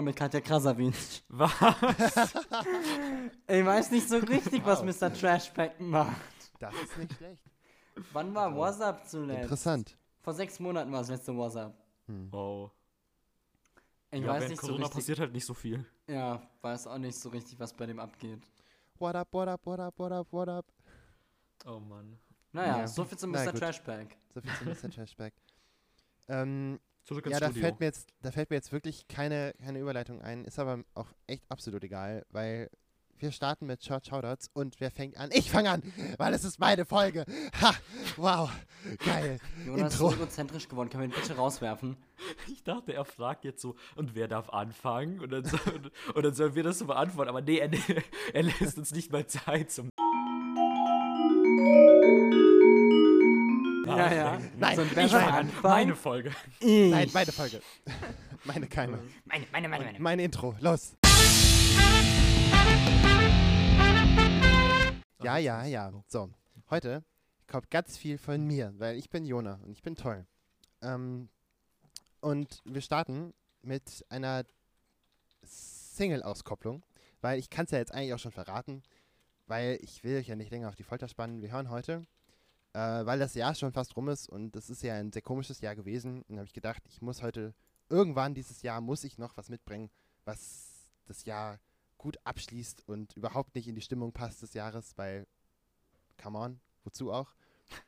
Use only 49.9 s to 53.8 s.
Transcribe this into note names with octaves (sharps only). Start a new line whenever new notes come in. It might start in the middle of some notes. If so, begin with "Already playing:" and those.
E4 G#5 A#5
B3
E4
B3
E4 F5 G5
B3 G#5
E4 F5 G5
B3
D#4
F#4
A#3
A#3 C#5
D5
D#4 C#5 D#5
F#4
A#3 G4 A4
A#3
D#4 F#4 G#4
F#4
A#3
A#3
D#4
F#4
A#3
A#3
C4
F4